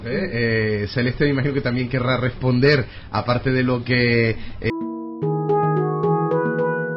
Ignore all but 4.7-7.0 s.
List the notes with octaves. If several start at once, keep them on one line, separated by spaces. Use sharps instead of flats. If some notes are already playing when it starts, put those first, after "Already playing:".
Already playing: E4
A#3
D#3 G#4
G#4
D#3
F#4
E3 G#4
B4
A#3
B4